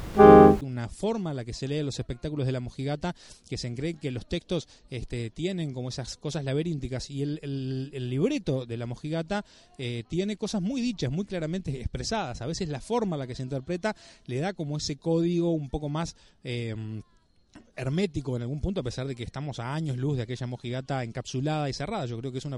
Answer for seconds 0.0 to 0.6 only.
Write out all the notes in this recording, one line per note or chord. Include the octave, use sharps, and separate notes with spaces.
F2 D#3 G#3 C4 G4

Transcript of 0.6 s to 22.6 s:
una forma en la que se lee los espectáculos de la mojigata, que se cree que los textos este, tienen como esas cosas laberínticas y el, libreto de la mojigata eh, tiene cosas muy dichas, muy claramente expresadas. A veces la forma en la que se interpreta le da como ese código un poco más... Eh, hermético en algún punto, a pesar de que estamos a años luz de aquella mojigata encapsulada y cerrada. Yo creo que es una